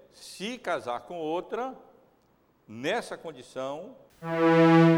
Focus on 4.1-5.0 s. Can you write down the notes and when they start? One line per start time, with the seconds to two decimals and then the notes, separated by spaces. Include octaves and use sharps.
4.21 E3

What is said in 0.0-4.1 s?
se casar com outra nessa condição